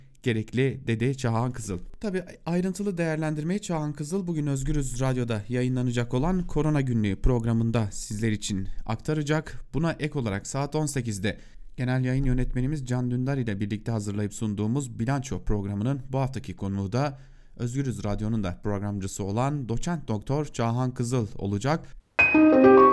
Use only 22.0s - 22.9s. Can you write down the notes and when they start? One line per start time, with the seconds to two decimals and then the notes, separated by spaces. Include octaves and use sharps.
22.19 D#7
22.34 D#4
22.52 C4
22.64 G4
22.77 C#6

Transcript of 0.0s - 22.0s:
gerekli dedi Çağhan Kızıl. Tabi ayrıntılı değerlendirmeyi Çağhan Kızıl bugün Özgürüz Radyo'da yayınlanacak olan Korona Günlüğü programında sizler için aktaracak. Buna ek olarak saat 18'de Genel yayın yönetmenimiz Can Dündar ile birlikte hazırlayıp sunduğumuz Bilanço programının bu haftaki konuğu da Özgürüz Radyo'nun da programcısı olan doçent doktor Çağhan Kızıl olacak.